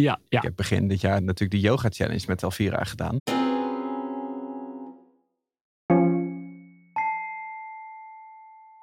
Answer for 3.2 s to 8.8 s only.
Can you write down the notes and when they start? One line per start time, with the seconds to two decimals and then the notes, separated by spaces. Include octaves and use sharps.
3.27 F#3 C4 C#4 F4 G#4 B4
5.90 F3 C#4 C#7
6.96 A5 C7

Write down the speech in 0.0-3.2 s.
Ja, ja. Ik heb begin dit jaar natuurlijk de yoga challenge met Elvira gedaan.